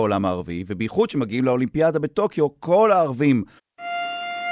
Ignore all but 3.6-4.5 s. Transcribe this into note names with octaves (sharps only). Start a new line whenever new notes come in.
F5